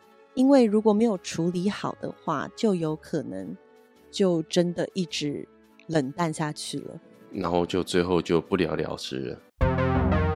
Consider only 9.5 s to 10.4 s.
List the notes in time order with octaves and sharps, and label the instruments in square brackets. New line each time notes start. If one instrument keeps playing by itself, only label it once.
[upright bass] F2 [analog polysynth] C3
[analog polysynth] C3
C2
D#3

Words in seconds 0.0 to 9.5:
因为如果没有处理好的话，就有可能就真的一直冷淡下去了，然后就最后就不了了之了。